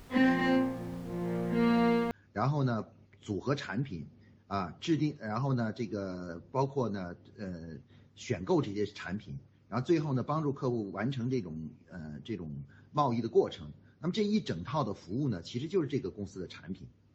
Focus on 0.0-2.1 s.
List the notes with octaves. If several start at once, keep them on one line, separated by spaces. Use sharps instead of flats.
A#2 F3 C4
A#2 F3
A#3